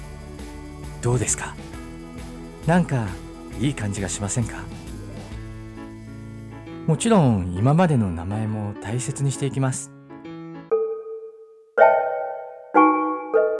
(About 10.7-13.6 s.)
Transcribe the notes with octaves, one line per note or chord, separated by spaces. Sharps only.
A4
B4 C#5 D#5 E5 G5 A5
D#4 F#4 B4 F#5 G#5 C#6
A4 B4 D#5